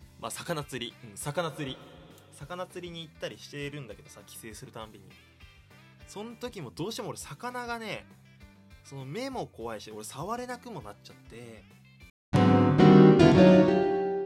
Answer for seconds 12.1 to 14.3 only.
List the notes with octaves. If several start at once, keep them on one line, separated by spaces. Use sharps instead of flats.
G#2 D3 F#3 G3 B3 C4
D#3 G3 A#3 C4 D4 F#4
D3 B3 E4 F4
F#3 D4 D#4 F4 C#5
G4